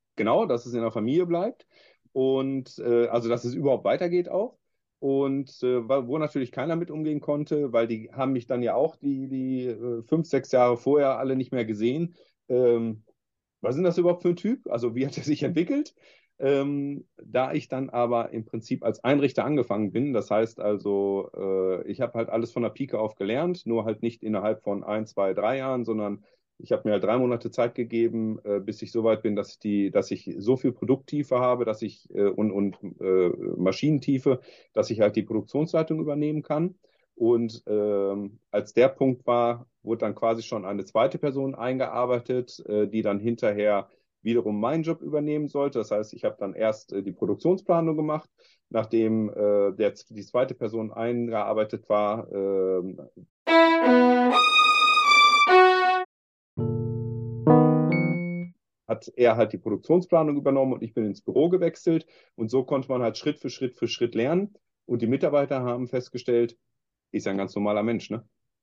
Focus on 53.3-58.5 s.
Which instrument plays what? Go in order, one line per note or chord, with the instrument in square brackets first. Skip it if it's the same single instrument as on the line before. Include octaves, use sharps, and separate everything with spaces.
[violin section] E4
B3
D#6
D6
F#4
[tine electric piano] G1 A#2 A4
[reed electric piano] D#3 B3
[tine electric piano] F3 C#7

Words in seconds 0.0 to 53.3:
Genau, dass es in der Familie bleibt. Und äh, also, dass es überhaupt weitergeht auch. Und äh, wo natürlich keiner mit umgehen konnte, weil die haben mich dann ja auch die, die äh, fünf, sechs Jahre vorher alle nicht mehr gesehen. Ähm, was ist das überhaupt für ein Typ? Also wie hat er sich entwickelt? Ähm, da ich dann aber im Prinzip als Einrichter angefangen bin, das heißt also, äh, ich habe halt alles von der Pike auf gelernt, nur halt nicht innerhalb von ein, zwei, drei Jahren, sondern ich habe mir halt drei Monate Zeit gegeben, äh, bis ich so weit bin, dass ich die, dass ich so viel Produkttiefe habe, dass ich äh, und, und äh, Maschinentiefe, dass ich halt die Produktionsleitung übernehmen kann. Und ähm, als der Punkt war, wurde dann quasi schon eine zweite Person eingearbeitet, äh, die dann hinterher wiederum meinen Job übernehmen sollte. Das heißt, ich habe dann erst äh, die Produktionsplanung gemacht. Nachdem äh, der, die zweite Person eingearbeitet war, äh,